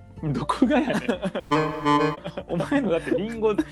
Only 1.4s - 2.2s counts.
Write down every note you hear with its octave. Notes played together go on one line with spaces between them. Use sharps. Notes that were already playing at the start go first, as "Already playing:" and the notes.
D3
D#3
D3
D#3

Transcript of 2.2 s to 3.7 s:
お前のだってリンゴ、